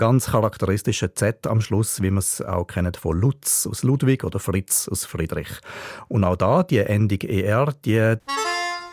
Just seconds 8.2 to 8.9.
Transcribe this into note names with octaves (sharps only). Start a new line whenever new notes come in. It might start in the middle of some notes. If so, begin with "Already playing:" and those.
C#4
A4
F4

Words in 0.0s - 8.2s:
ganz charakteristischen Z am Schluss, wie man es auch kennt von Lutz aus Ludwig oder Fritz aus Friedrich. Und auch da, die Endung ER, die